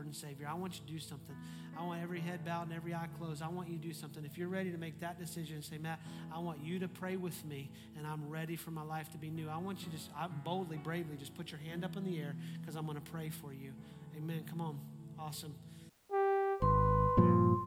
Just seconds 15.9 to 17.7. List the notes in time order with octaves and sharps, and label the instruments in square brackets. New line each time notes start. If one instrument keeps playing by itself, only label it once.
[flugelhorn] G4
[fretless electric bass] G#1 [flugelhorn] B4 [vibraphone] C6
[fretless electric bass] G2 A#2 F3